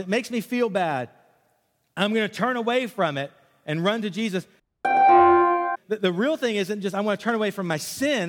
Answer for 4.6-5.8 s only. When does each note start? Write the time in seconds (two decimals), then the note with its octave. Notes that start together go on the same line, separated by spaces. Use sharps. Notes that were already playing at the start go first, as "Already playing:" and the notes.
4.85 G5
4.97 G5
5.09 F4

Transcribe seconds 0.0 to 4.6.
It makes me feel bad. I'm going to turn away from it and run to Jesus.